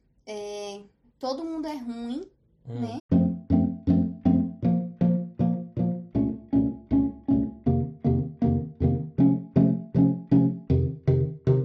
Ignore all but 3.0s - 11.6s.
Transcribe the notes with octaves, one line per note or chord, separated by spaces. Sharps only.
F#2 F3 A3 C4
F#2 F3 A3 C4
F#2 F3 A3 C4
F#2 F3 A3 C4
A#2 F3 A#3
A#2 F3 A#3
A#2 F3 A#3
A#2 F3 A#3
C2 A#2 A3 C#4
C2 A#2 A3 C#4
C2 A#2 A3 C#4
C2 A#2 A3 C#4
F2 C3 D#3 A#3
F2 C3 D#3 A#3
F2 C3 D#3 A#3
F2 C3 D#3 A#3
C3 F3 A3 C#4
C3 F3 A3 C#4
C3 F3 A3 C#4
C3 F3 A3 C#4
F2 C3 D#3
F2 C3 D#3
C3 D#3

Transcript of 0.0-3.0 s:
é, todo mundo é ruim, hum.